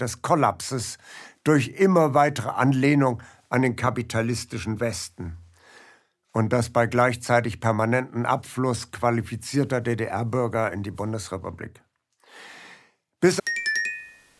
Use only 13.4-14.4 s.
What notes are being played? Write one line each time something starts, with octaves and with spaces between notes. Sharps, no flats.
A#6
D7
A6
A#6
D#7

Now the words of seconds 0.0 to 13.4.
des Kollapses durch immer weitere Anlehnung an den kapitalistischen Westen. Und das bei gleichzeitig permanenten Abfluss qualifizierter DDR-Bürger in die Bundesrepublik. Bis